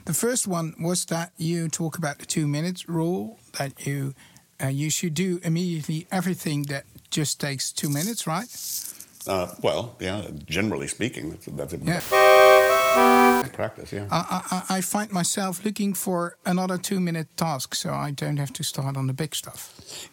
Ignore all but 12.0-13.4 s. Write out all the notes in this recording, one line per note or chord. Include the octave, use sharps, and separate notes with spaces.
G4 C5 D#5 C#6
E5 C#6
B3 G4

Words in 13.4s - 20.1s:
best practice, yeah. I, I, I find myself looking for another two minute task so I don't have to start on the big stuff.